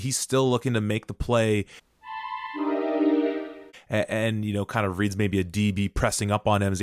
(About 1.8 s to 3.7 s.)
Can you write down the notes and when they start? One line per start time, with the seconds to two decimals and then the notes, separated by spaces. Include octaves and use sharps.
2.00 A5 B5 C6
2.53 D4 D#4 G4 A#4 D#5 E5